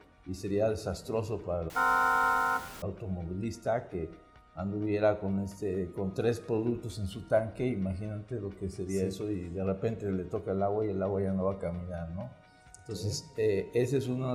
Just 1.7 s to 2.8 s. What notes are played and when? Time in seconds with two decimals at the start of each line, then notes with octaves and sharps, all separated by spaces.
1.75 C4 A#4 F#5